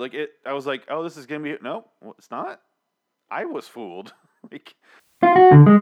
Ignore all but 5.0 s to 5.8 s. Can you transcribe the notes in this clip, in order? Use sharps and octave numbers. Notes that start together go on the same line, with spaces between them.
F4
F#4
D3
G#3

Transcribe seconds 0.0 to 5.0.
Like it. I was like, oh, this is gonna be no, well, it's not. I was fooled. like,